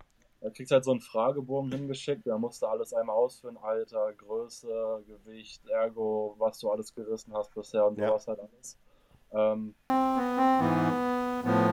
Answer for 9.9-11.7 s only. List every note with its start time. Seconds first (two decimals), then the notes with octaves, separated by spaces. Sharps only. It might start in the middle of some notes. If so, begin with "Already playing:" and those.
Already playing: C4
10.16 B3
10.37 C4
10.59 G#2 E3 B3
11.44 A2 F3 B3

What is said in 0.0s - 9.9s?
Da kriegst halt so einen Fragebogen hingeschickt, da musst du alles einmal ausführen, Alter, Größe, Gewicht, Ergo, was du alles gerissen hast bisher und ja. sowas halt alles. Ähm,